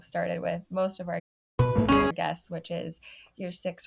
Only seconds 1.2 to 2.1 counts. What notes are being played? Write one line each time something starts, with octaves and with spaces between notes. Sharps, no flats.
B2 B4
G#2 A3 A#3
G1 D2 G3 C#4 G#4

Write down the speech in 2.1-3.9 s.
guests, which is your six